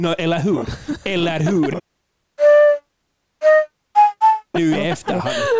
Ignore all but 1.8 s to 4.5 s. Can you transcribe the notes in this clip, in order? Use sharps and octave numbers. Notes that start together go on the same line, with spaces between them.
D5
D#5
G#5
A5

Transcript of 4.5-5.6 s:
Nu i efterhand.